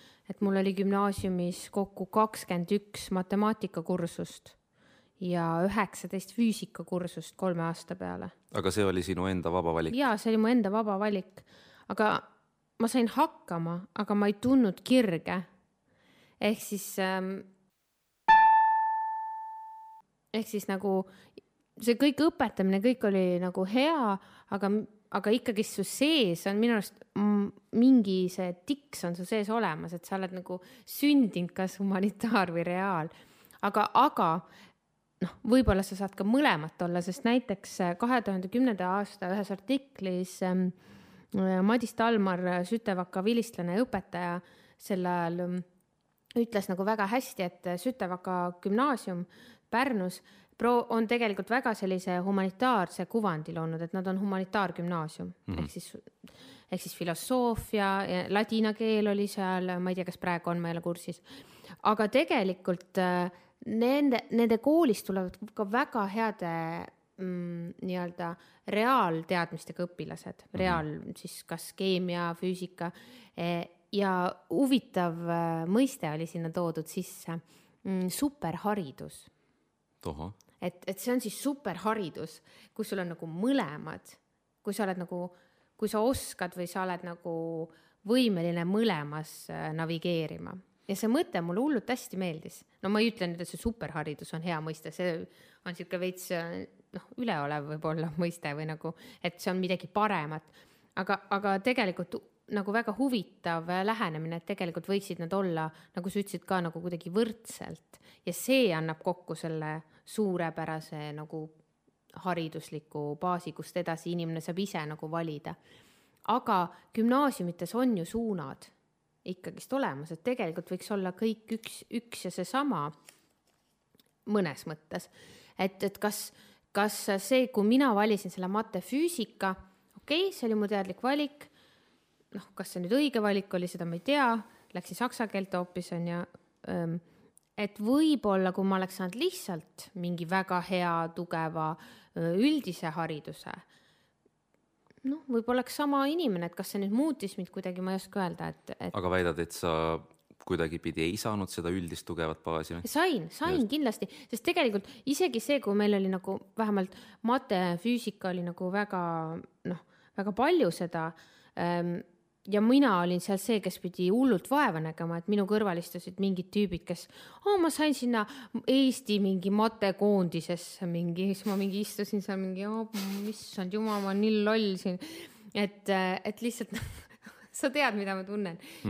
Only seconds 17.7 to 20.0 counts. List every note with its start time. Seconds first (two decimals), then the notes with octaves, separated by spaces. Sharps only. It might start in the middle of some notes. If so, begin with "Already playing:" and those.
18.28 A5 A6